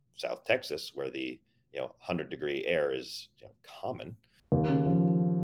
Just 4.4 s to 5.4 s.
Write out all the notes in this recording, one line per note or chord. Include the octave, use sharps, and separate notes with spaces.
D#2
C#3
F3